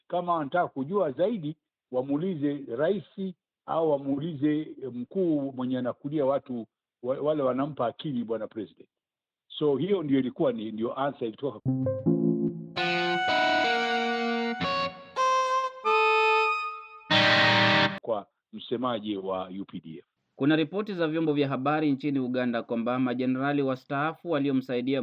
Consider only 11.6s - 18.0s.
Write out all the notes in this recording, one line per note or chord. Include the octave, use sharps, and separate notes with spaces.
C3 C4
G#2 C5
E3 A3 C#4 F4
F3 F#5
D#4 E4
A#3
F2 C#5
C5
A4 D#6
G3 D#4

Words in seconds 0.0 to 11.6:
Kama wanataka kujua zaidi, wamuulize rais au wamuulize mkuu mwenye anakulia watu wale wanampa akili bwana president. So hiyo ndio ilikuwa ni ndio answer ilitoka